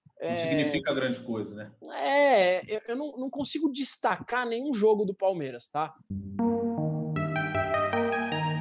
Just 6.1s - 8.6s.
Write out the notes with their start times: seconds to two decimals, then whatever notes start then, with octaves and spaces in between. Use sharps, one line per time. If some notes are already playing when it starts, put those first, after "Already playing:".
Already playing: G2
6.39 A#3
6.78 D#3
7.16 G2 E5
7.36 G5
7.55 G2 E5
7.74 D#5
7.93 A#3 G5
8.12 G#5
8.32 D#3 A#5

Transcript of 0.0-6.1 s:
Não é... significa grande coisa, né? É, eu, eu não, não, consigo destacar nenhum jogo do Palmeiras, tá?